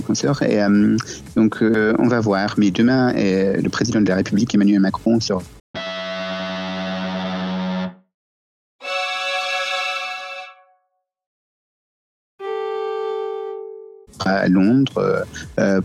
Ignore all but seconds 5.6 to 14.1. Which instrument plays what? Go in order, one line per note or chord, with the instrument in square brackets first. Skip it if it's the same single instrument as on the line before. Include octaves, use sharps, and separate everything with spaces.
[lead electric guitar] F#2 E5
[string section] C#5 F#5 D6 E6
[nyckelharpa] G4 A4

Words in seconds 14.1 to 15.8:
à Londres